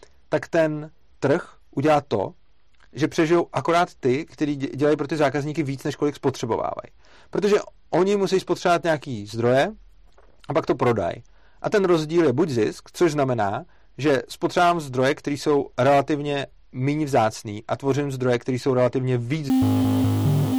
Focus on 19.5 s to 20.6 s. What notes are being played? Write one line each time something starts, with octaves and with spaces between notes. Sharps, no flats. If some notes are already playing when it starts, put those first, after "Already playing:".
Already playing: C4
G#2
G#2
G#2
D3